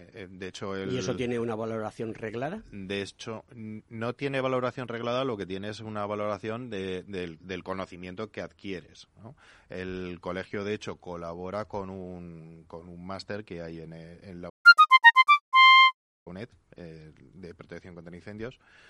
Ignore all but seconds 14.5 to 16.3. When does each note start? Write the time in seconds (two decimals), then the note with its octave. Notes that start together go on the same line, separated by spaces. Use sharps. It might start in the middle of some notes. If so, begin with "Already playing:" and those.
14.66 F6
14.78 D#6
14.91 C6
15.04 A#5
15.16 C6
15.28 D6
15.53 C6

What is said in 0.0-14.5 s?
eh, de hecho el, y eso tiene una valoración reglada de hecho no tiene valoración reglada lo que tiene es una valoración de, del, conocimiento que adquieres el colegio de hecho colabora con un con un máster que hay en, en la